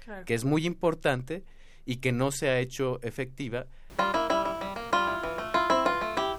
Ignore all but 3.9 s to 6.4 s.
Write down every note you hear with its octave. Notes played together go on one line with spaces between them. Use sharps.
G3 F4
A#3 E4
G3 E4
E4
G3
A#3
G3 F4
E4
E3
A3
E4 F4
C4 E4
E3 F4
A3
E4 G4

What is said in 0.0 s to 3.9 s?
que es muy importante y que no se ha hecho efectiva